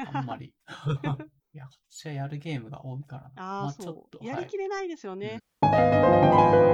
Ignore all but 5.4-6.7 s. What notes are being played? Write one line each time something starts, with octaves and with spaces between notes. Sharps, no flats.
G#1 G#5
D#5
B3 F5
G2 D#5
C5
F3 D#5
G#1 G5
B5
B3 G#5
B4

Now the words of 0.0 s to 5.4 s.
あんまり。いや、こっちはやるゲームが多いからな。ああ、まあ、ちょそう。っと。やりきれないですよね。